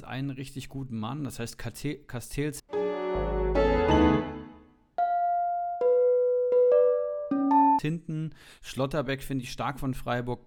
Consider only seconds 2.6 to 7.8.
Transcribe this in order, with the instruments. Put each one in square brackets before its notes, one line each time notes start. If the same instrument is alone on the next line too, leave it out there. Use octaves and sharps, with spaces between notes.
[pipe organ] F#3 [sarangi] D4 [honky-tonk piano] G#4
[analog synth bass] G#1
[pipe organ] E2 B3 G#4 [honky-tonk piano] C#4 [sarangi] A4
[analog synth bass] D2 [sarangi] A3 [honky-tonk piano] D#4 A5 F#7
[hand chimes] F5
B4
B4
D5
C#4
A5